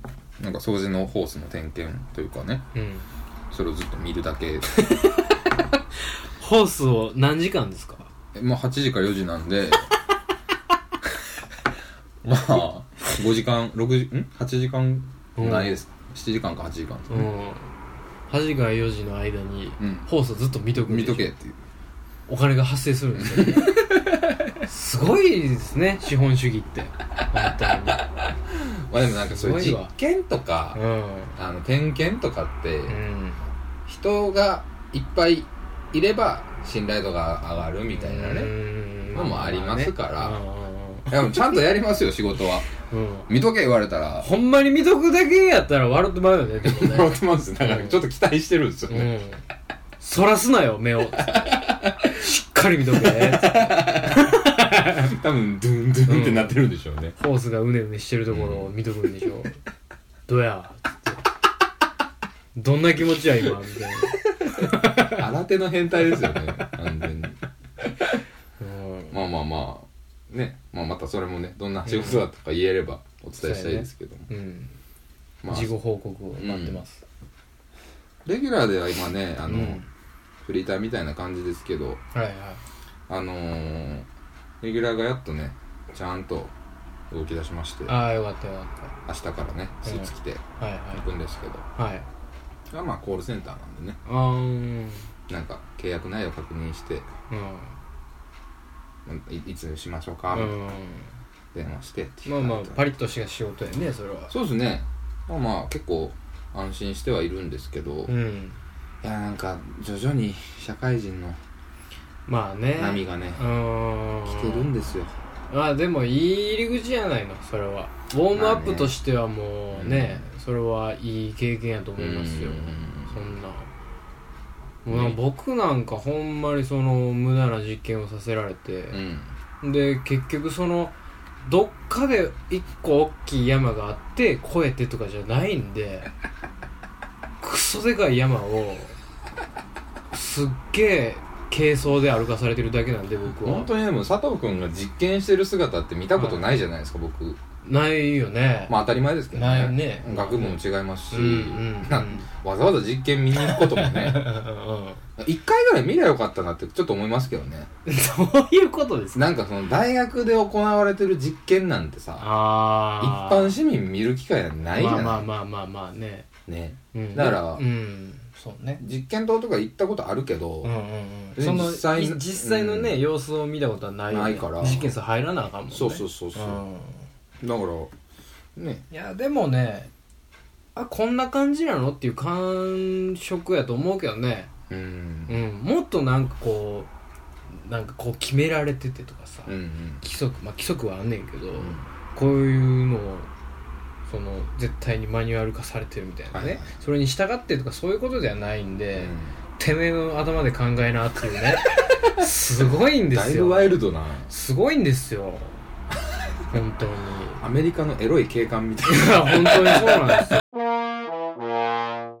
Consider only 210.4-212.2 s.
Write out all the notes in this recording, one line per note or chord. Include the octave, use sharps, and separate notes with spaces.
A#3
E3
A#2